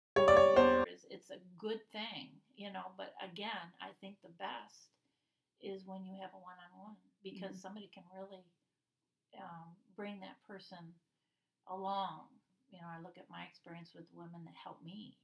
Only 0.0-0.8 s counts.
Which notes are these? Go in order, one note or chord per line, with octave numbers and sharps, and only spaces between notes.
G3 C#5
D5
C#5
E2 C5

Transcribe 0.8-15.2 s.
Is it's a good thing, you know. But again, I think the best is when you have a one-on-one because Mhm. somebody can really um, bring that person along. You know, I look at my experience with women that help me.